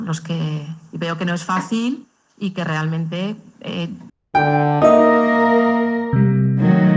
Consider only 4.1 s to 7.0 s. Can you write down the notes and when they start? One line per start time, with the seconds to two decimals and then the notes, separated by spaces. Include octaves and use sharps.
4.35 D3 G5
4.82 A#3 D#4 A#4 E5 D#6
6.13 C3 G3
6.58 D#3 F#3 A3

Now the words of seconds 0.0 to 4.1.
Los que y veo que no es fácil y que realmente eh,